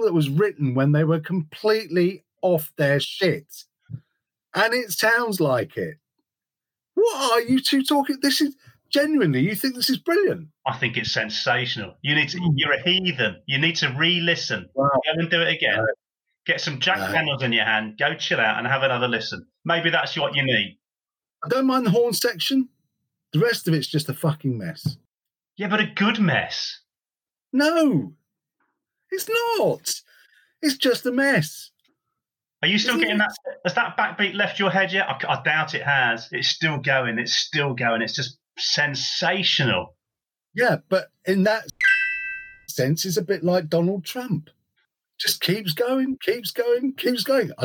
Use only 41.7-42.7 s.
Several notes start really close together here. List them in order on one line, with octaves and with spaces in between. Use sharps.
B6 G6 E7